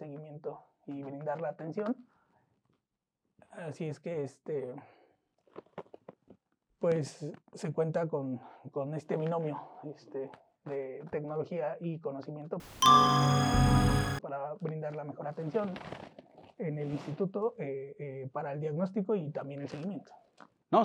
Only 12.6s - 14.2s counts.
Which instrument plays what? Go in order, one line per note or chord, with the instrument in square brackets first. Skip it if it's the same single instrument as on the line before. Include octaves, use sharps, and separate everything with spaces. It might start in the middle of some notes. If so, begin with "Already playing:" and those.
[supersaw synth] G2 C#3 G#6 [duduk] B3 [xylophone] C6 D6
[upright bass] F1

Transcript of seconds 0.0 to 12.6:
seguimiento y brindar la atención. Así es que este, pues se cuenta con, con este binomio este, de tecnología y conocimiento